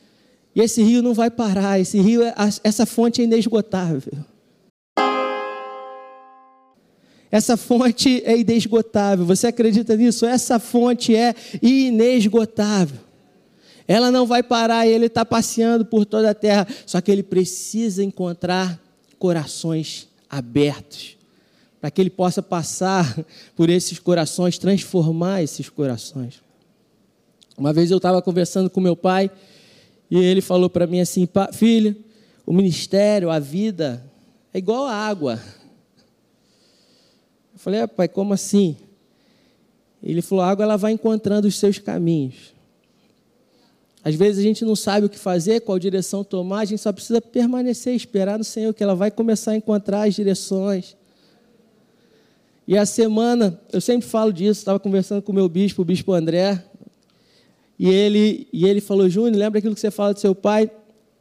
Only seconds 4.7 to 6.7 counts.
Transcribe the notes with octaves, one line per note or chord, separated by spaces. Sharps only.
C4 G#4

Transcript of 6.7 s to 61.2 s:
Essa fonte é inesgotável. Você acredita nisso? Essa fonte é inesgotável. Ela não vai parar ele está passeando por toda a terra. Só que ele precisa encontrar corações abertos para que ele possa passar por esses corações, transformar esses corações. Uma vez eu estava conversando com meu pai e ele falou para mim assim: filho, o ministério, a vida é igual a água. Eu falei: ah, pai, como assim? Ele falou: a água ela vai encontrando os seus caminhos. Às vezes a gente não sabe o que fazer, qual direção tomar, a gente só precisa permanecer, esperar no Senhor, que ela vai começar a encontrar as direções. E a semana, eu sempre falo disso, estava conversando com o meu bispo, o bispo André, e ele, e ele falou, Júnior, lembra aquilo que você fala do seu pai?